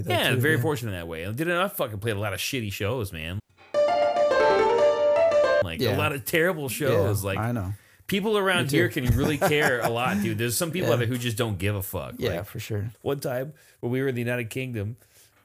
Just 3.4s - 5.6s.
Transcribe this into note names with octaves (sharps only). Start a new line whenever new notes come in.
D5
F5
F5
D5
C5
A4
G4
A4
A#4
D5
E5
D5
C5